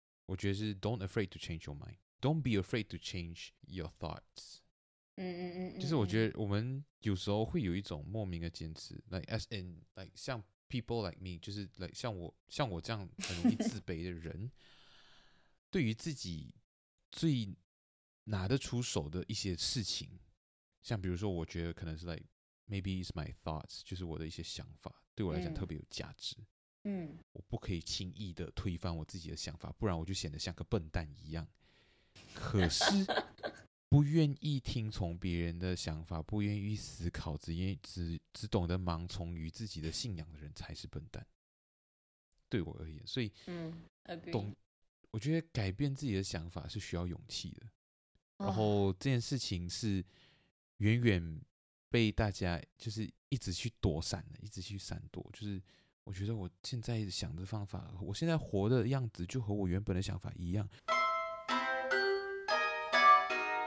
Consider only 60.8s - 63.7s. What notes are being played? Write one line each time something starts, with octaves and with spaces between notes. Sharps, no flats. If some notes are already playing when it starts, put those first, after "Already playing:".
E5 C6
C4 E4 B4 C5
G4 F#6
A#4 D#5 G#5
E4 D5 F#5 G#5
D#4 F#4 G#4 A#4